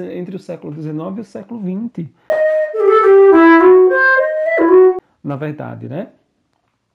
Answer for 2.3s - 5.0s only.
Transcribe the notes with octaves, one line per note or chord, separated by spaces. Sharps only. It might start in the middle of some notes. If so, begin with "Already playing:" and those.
Already playing: D#5
A4
G4
A4
G4
E4
F#4
C5
D#5
E5
E4
F#4